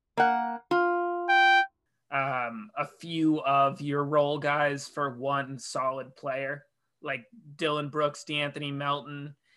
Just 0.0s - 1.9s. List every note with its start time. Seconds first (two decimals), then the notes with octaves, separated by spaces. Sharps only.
0.17 A#3 F#5
0.71 F4
1.29 G5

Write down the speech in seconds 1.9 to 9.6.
um, a few of your role guys for one solid player, like Dillon Brooks, De'Anthony Melton.